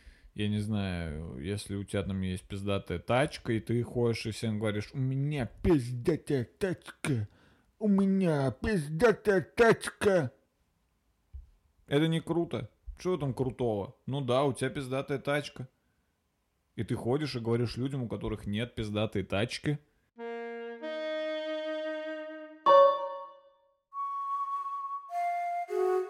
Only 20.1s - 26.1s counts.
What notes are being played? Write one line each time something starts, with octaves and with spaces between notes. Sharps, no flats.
A#3
D#4
C#5 D5 A#5 C#6
C#6
F5
F#4 G#4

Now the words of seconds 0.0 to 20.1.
я не знаю, если у тебя там есть пиздатая тачка, и ты ходишь и всем говоришь, у меня пиздатая тачка, у меня пиздатая тачка. Это не круто. Что там крутого? Ну да, у тебя пиздатая тачка. И ты ходишь и говоришь людям, у которых нет пиздатой тачки,